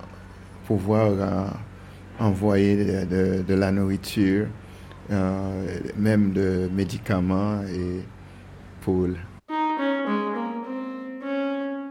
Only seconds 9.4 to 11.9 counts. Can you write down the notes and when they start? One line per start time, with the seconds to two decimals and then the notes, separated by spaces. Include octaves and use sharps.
9.50 D#4
9.78 C#4
10.07 G#3
10.36 A#3
10.65 C4
11.22 C#4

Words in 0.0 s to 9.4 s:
pouvoir envoyer de, la nourriture, euh, même de médicaments et pour